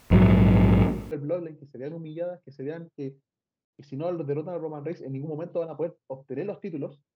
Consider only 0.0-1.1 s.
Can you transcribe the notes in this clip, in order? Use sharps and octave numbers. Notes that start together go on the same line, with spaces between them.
A#1 G#2 F#3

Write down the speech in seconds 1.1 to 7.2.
el Bloodline, que se vean humilladas, que se vean que, que si no los derrotan a Roman Reigns, en ningún momento van a poder obtener los títulos